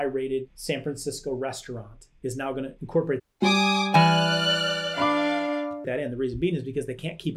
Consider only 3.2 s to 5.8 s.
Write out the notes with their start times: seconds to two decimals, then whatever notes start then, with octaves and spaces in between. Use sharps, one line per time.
3.42 G3 G#5 D6 D#6
3.94 E3 D5 G#5 F6 F#6
4.98 D4 F5 B5 D6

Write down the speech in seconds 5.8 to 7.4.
that in. The reason being is because they can't keep